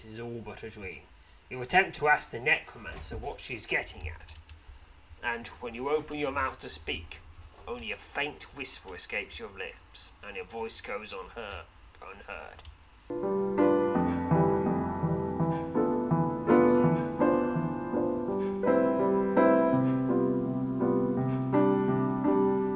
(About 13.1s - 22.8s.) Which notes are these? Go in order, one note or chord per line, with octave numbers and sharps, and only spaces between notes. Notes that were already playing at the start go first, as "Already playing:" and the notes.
Already playing: D4 F4 B4
G3
D4 F4 B4
F2
E3 G3
F2
E3 G3
E3
B3 D4 F4 A4
E3
B3 D4 F4 A4
E3
B3 D4 F4 C5
E3
B3 D4 F4 C5
G3
C4 E4 B4
G3
C4 E4 B4
C3
G3 B3 F4
C3
G3 B3 F4
C3
G3 D4
C3
G3 D4